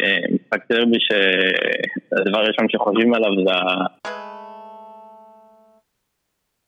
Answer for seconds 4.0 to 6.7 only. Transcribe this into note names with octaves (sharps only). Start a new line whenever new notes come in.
G#3 A3 G#4 B4